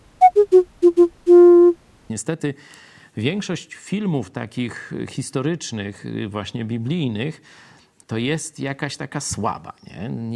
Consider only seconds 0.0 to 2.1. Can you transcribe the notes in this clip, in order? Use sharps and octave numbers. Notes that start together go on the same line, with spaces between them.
F#5
G#4
F#4
F4
F4
F4